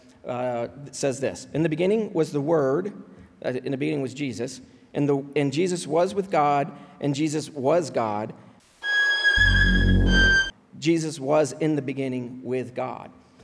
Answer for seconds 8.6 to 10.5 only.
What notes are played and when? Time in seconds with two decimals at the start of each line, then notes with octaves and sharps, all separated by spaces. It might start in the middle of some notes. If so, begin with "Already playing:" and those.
8.85 G#6
9.37 F#1
10.08 G6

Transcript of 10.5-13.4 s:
Jesus was in the beginning with God.